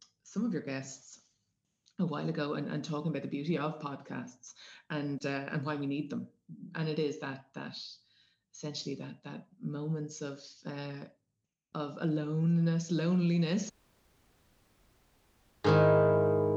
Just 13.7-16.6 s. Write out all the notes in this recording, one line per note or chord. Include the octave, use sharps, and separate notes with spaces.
G#2 D#3 E4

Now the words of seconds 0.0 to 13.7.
some of your guests a while ago and, and talking about the beauty of podcasts and uh, and why we need them, and it is that that essentially that that moments of uh, of aloneness, loneliness.